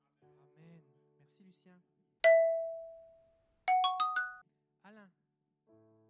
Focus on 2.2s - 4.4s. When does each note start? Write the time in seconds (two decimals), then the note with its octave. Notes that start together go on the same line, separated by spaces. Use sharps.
2.24 E5
3.68 F#5
3.84 C#6
4.00 D#6
4.16 F#6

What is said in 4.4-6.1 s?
Alain.